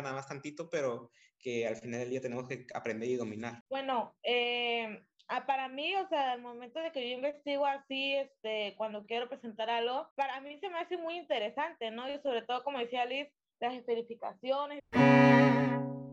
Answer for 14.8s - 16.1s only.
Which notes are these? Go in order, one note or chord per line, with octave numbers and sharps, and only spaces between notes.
C#3 B3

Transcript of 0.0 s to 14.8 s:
nada más tantito, pero que al final del día tenemos que aprender y dominar? Bueno, eh, para mí, o sea, al momento de que yo investigo así, este, cuando quiero presentar algo, para mí se me hace muy interesante, ¿no? Y sobre todo, como decía Liz, las verificaciones